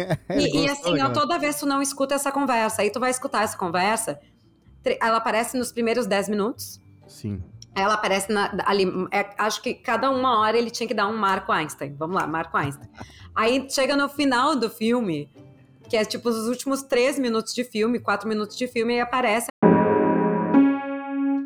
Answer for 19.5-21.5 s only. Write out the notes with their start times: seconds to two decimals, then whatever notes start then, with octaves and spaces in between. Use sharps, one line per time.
19.62 A1 F2 G#2
20.54 C#4